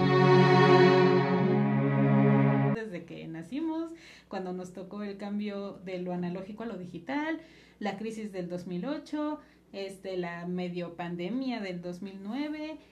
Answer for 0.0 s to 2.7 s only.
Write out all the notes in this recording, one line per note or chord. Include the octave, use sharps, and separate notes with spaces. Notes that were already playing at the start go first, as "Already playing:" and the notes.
Already playing: C#3 F#3 F#4
C#3 G#3